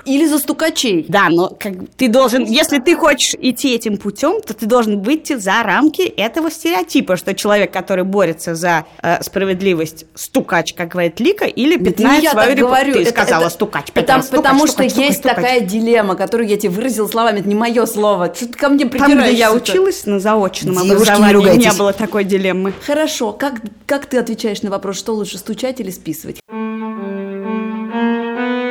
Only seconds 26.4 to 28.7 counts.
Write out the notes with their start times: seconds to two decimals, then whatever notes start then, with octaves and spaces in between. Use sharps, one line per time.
26.51 A3
26.97 G3
27.44 A3
27.90 A#3
28.37 B3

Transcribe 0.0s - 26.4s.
Или за стукачей. Да, но как, ты должен, если ты хочешь идти этим путем, то ты должен выйти за рамки этого стереотипа, что человек, который борется за э, справедливость, стукач, как говорит Лика, или пятнает я свою репутацию. Ты это, сказала это, стукач. Потому, стукач, потому стукач, что стукач, есть стукач. такая дилемма, которую я тебе выразила словами, это не мое слово. Что ты ко мне Там, где я училась на заочном Девушки, образовании, не, не было такой дилеммы. Хорошо, как, как ты отвечаешь на вопрос, что лучше, стучать или списывать?